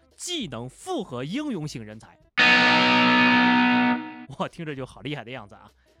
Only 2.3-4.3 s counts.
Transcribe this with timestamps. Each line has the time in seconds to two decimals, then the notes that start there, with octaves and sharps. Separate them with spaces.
2.39 B3 D#4